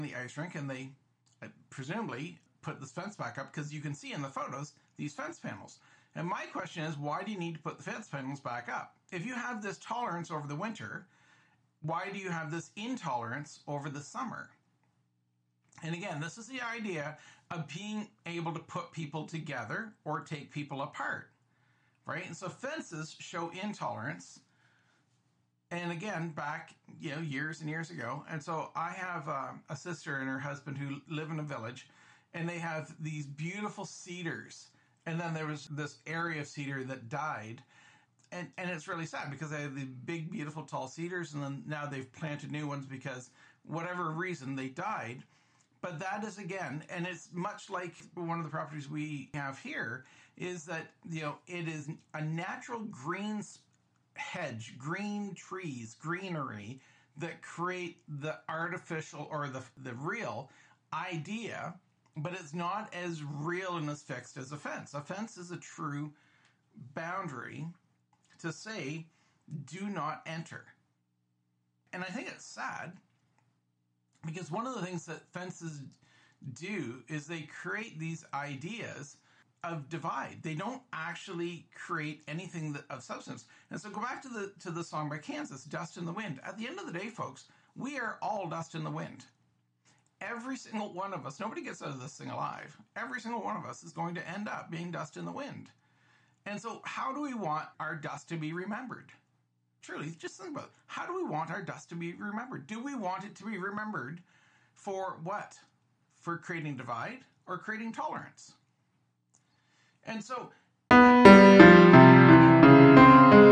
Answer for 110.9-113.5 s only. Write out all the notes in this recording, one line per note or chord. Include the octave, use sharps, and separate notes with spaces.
B3
G3
F3
C3
E3
C#3
C4
G#3